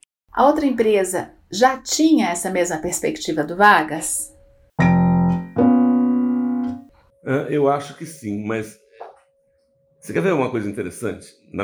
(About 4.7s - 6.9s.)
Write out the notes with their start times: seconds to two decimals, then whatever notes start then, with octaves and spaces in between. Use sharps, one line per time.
4.79 F1 A#6 D7
5.56 A#2 B3 C#4